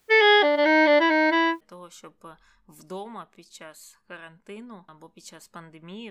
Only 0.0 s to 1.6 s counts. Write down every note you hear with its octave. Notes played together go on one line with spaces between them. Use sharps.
A4
G#4
D4
D4
D#4
D4
E4
D#4
E4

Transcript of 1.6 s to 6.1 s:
того, щоб вдома під час карантину або під час пандемії